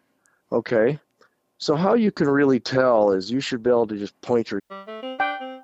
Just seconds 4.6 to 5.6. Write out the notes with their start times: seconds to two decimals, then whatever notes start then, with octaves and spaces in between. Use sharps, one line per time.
4.71 G3
4.87 A3
5.03 C4
5.19 D4 G5
5.41 C4